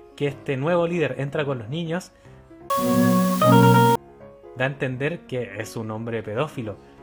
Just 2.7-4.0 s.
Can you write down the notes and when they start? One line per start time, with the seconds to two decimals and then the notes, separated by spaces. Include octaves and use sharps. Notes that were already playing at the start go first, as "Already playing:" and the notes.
Already playing: C#5
2.78 A#2 F#3 B3
3.42 B2 F#3 A#3 C#4 D#5
3.52 A#4
3.63 A#4
3.74 A#4